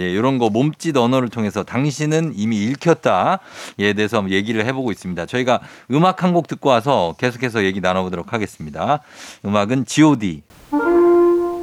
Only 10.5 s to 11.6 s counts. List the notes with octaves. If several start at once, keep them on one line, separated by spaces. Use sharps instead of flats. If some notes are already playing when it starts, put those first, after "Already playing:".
D4
A#4
F4